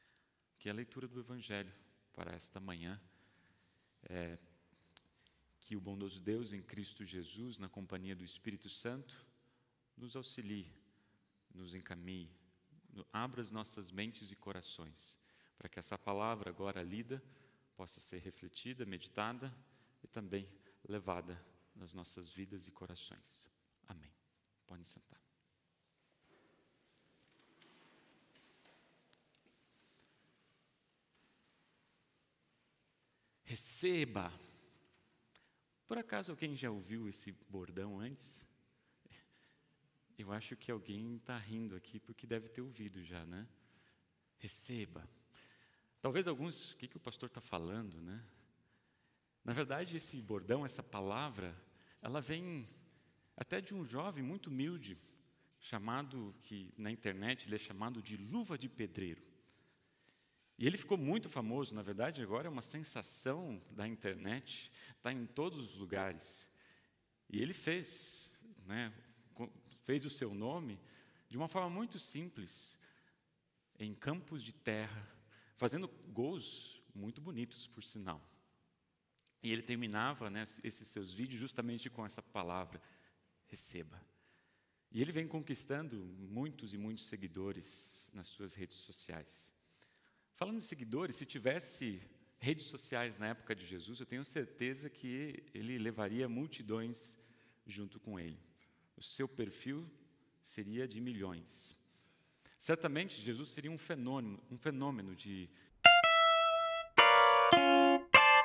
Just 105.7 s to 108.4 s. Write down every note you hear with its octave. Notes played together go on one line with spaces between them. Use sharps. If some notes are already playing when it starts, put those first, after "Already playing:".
F5
E5
A#4 B4 C#5 D5 F5
C#4 F4
C5 D5 F5 A5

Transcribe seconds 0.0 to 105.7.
Que a leitura do Evangelho para esta manhã é que o bondoso Deus em Cristo Jesus, na companhia do Espírito Santo, nos auxilie, nos encaminhe, abra as nossas mentes e corações, para que essa palavra agora lida possa ser refletida, meditada e também levada nas nossas vidas e corações. Amém. Podem sentar. Receba. Por acaso alguém já ouviu esse bordão antes? Eu acho que alguém está rindo aqui porque deve ter ouvido já, né? Receba. Talvez alguns, o que, que o pastor está falando, né? Na verdade, esse bordão, essa palavra, ela vem até de um jovem muito humilde, chamado, que na internet ele é chamado de luva de pedreiro. E ele ficou muito famoso, na verdade, agora é uma sensação da internet, está em todos os lugares. E ele fez, né, fez o seu nome de uma forma muito simples, em campos de terra, fazendo gols muito bonitos, por sinal. E ele terminava né, esses seus vídeos justamente com essa palavra: receba. E ele vem conquistando muitos e muitos seguidores nas suas redes sociais. Falando de seguidores, se tivesse redes sociais na época de Jesus, eu tenho certeza que ele levaria multidões junto com ele. O seu perfil seria de milhões. Certamente, Jesus seria um fenômeno, um fenômeno de,